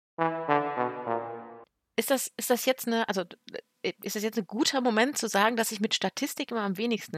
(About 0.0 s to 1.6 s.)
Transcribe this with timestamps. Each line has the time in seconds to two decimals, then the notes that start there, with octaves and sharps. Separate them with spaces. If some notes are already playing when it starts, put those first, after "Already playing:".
0.19 E3
0.48 D3
0.77 B2
1.07 A#2